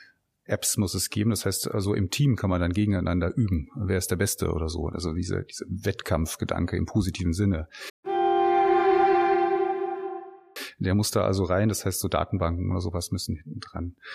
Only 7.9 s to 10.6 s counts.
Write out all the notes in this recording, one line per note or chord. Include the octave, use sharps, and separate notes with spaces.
F4 G4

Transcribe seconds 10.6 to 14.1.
Der muss da also rein. Das heißt, so Datenbanken oder sowas müssen hinten dran.